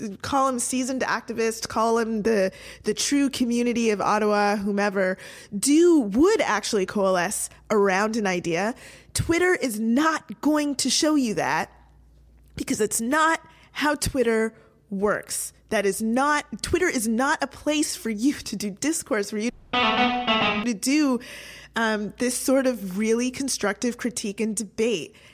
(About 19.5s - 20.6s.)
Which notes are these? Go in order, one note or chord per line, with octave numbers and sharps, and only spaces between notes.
B3
A3
B3
A3
G#3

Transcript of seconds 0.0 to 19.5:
call him seasoned activist, call him the the true community of Ottawa, whomever, do would actually coalesce around an idea, Twitter is not going to show you that because it's not how Twitter works. That is not, Twitter is not a place for you to do discourse, for you